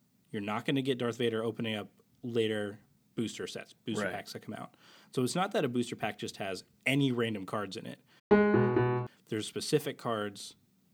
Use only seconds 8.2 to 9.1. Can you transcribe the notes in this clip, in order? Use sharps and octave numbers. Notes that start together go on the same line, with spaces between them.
G#3
B2
B2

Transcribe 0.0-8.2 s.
You're not going to get Darth Vader opening up later booster sets, booster Right. packs that come out. So it's not that a booster pack just has any random cards in it.